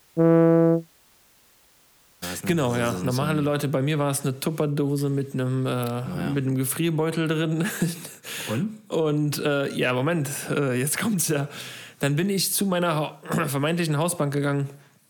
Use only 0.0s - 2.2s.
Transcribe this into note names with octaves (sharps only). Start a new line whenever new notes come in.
E3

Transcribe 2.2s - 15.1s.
Was, ne? Genau, also ja. So normale so Leute, bei mir war es eine Tupperdose mit einem, äh, oh, ja. mit einem Gefrierbeutel drin. Und? Und äh, ja, Moment, äh, jetzt kommt's ja. Dann bin ich zu meiner vermeintlichen Hausbank gegangen